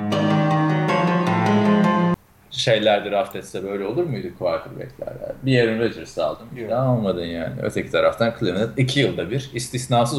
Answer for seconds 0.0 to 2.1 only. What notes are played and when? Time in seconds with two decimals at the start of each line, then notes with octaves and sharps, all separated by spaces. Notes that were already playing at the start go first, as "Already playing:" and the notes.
Already playing: G#2
0.12 D#3 D5
0.30 D#3
0.51 D#3
0.69 F#3
0.88 F3 C#5
1.07 F3
1.27 A2
1.46 G#3
1.65 F3
1.84 F3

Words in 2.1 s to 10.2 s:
şeyler draft etse böyle olur muydu quarterback'ler? Yani bir Aaron Rodgers'ı aldın. Bir daha almadın yani. Öteki taraftan Cleveland iki yılda bir istisnasız